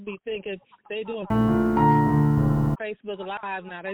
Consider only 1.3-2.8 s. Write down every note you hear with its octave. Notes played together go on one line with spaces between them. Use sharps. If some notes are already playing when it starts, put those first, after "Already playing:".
Already playing: A#1 A3 E4
A#2
D3 A#5
D2
E1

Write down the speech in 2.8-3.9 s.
Facebook Live now. They